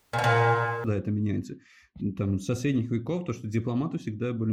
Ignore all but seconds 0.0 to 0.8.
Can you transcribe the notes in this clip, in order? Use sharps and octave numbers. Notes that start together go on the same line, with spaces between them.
A#2
B2
A#2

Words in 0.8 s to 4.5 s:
да, это меняется. Там, с соседних веков, то, что дипломаты всегда были